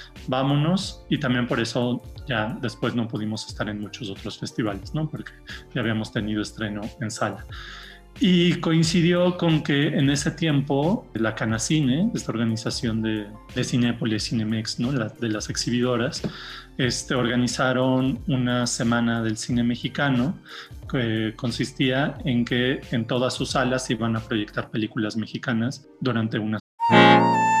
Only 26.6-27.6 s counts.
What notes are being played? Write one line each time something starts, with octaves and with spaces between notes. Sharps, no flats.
A#5
A#2 F3 G#3 C#4 A5
G#5
A#5
A5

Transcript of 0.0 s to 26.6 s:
vámonos. Y también por eso ya después no pudimos estar en muchos otros festivales, ¿no? Porque ya habíamos tenido estreno en sala. Y coincidió con que en ese tiempo la Canacine, esta organización de, de Cinépolis, Cinemex, ¿no? de las exhibidoras, este, organizaron una semana del cine mexicano que consistía en que en todas sus salas iban a proyectar películas mexicanas durante una